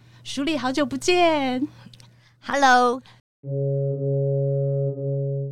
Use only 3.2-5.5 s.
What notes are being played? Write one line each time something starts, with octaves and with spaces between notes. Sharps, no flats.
C#3
C#3
C#3